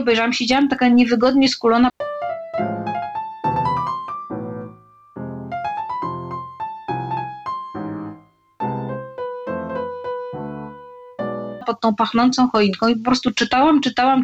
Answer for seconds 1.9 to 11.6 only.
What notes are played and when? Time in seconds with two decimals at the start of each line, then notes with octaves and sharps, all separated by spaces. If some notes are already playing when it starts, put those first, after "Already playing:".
2.00 D5
2.22 F5
2.29 E5
2.54 E5
2.58 A1 A2 F3 G#3 F5
2.87 G#5
2.95 F5
3.02 G#5
3.15 A5
3.44 E1 D2 C3 E3 A5
3.56 A5
3.65 B5
3.77 D6
3.87 C6
4.08 D6
4.30 B1 A2 E3 B3
5.16 F2 C3 G#3
5.52 F5
5.64 G#5
5.77 A5
5.89 B5
6.02 F2 C3 F3 C6
6.31 C6
6.60 A5
6.88 C2 C3 F3 G#5
7.11 A5
7.17 G#5
7.46 C6
7.74 A1 G#2 G#3
8.60 C2 C3 G#3 B3 A5
8.89 C5
9.18 B4
9.46 F2 E3 A3 C5
9.69 C5
9.75 B4
10.04 B4
10.33 D2 D3 A3
11.19 B1 B2 G#3 B3 D5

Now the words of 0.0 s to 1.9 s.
obejrzałam, siedziałam taka niewygodnie skulona